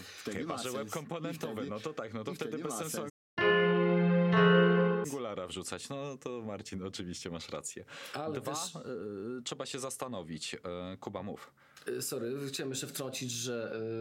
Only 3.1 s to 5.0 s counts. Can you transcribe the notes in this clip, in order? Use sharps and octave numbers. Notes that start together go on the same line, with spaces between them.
F3 G#3 F4 C5
G#3 A3